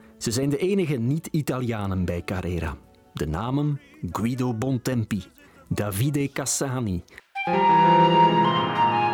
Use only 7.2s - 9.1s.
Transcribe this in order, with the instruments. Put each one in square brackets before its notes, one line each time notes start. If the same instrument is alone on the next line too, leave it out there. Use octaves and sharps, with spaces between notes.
[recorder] G5
[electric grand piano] F3 [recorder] G#5
[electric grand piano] G3 [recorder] A#5
[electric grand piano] E3
F3
G3
G#3
C3
[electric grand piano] A#2 [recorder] C6
[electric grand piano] G#2
A#2
[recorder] A#5
G#5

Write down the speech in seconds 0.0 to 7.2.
Ze zijn de enige niet-Italianen bij Carrera. De namen Guido Bontempi, Davide Cassani,